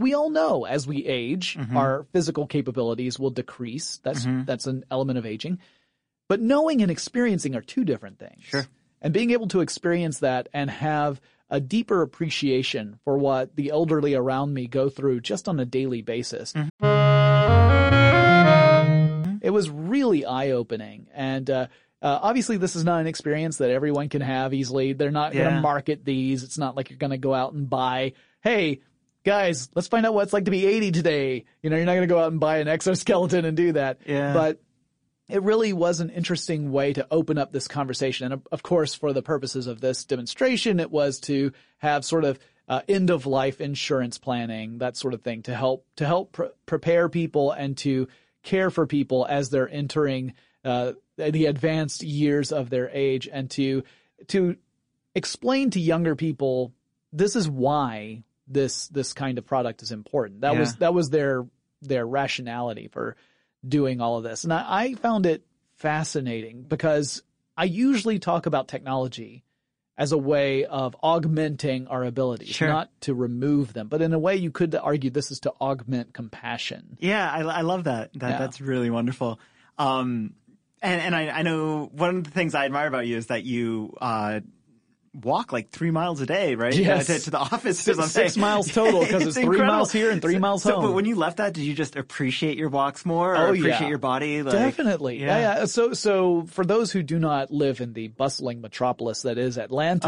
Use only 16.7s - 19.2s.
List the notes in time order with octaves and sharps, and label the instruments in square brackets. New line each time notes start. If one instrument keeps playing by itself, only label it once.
[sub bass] C#3 [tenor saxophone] G#3
[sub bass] F#2 [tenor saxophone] A#3
[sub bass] F2 [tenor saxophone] C#4
[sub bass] A#2 [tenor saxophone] C#4
[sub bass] B2 [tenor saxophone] F4
[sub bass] F3
[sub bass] D#3 [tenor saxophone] D#4
[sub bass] C#3
D#3